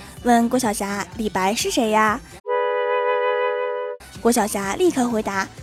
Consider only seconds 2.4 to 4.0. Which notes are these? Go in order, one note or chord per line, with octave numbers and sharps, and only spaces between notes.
G#4 B4 D5 B5